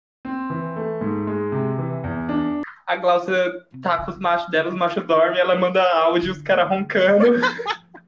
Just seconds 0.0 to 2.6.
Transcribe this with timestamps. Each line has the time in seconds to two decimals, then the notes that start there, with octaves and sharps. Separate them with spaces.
0.25 C4
0.50 E3
0.76 A3
1.01 G#2
1.27 G#3
1.52 C3
1.78 E3
2.04 E2
2.29 D4